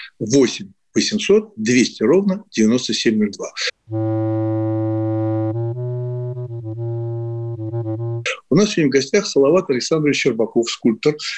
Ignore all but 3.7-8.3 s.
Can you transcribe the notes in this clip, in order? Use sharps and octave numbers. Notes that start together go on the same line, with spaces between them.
A2
A#2
B2
B2
A#2
A2
A#2
A2
A#2
A2
A#2